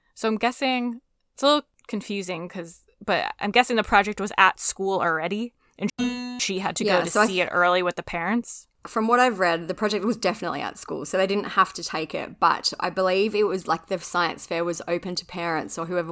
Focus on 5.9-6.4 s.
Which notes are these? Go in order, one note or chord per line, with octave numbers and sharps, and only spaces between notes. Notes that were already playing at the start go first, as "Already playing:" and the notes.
B3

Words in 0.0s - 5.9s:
So I'm guessing it's a little confusing because, but I'm guessing the project was at school already, and